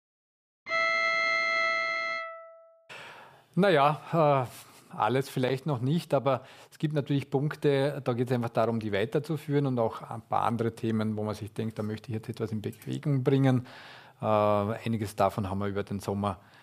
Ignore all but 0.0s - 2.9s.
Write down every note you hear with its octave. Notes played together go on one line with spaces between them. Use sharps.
E5 C7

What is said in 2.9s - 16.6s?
Naja, äh, alles vielleicht noch nicht, aber es gibt natürlich Punkte, da geht es einfach darum, die weiterzuführen und auch ein paar andere Themen, wo man sich denkt, da möchte ich jetzt etwas in Bewegung bringen. Äh, einiges davon haben wir über den Sommer